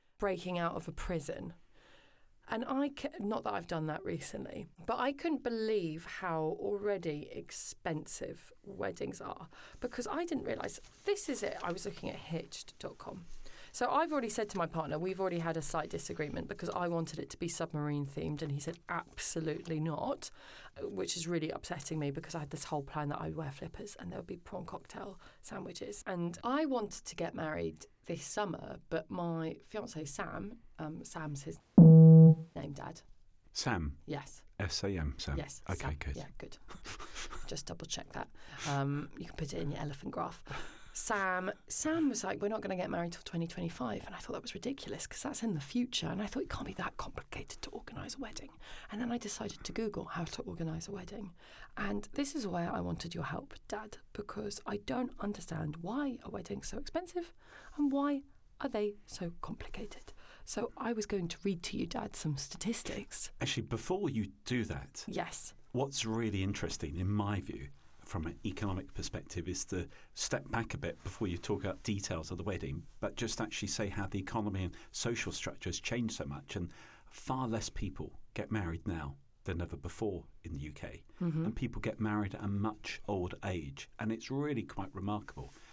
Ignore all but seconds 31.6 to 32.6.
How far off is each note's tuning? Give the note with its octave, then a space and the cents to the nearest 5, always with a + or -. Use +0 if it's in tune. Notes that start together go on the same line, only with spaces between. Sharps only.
E3 -40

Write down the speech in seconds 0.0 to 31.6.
breaking out of a prison. And I, not that I've done that recently, but I couldn't believe how already expensive weddings are because I didn't realise this is it. I was looking at hitched.com. So I've already said to my partner, we've already had a slight disagreement because I wanted it to be submarine themed and he said absolutely not, which is really upsetting me because I had this whole plan that I would wear flippers and there would be prawn cocktail sandwiches. And I wanted to get married this summer, but my fiance Sam, um, Sam's his